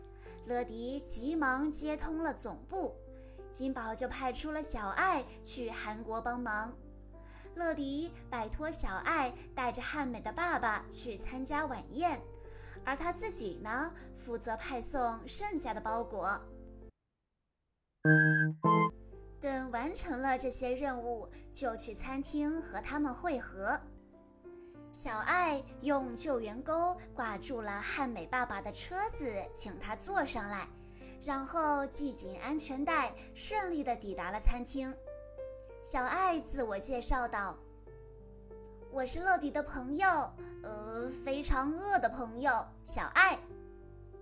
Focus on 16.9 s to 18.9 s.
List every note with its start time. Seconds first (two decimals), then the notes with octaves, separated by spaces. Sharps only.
18.05 D#3 G6 G#6
18.64 E3 G#3 A4 C6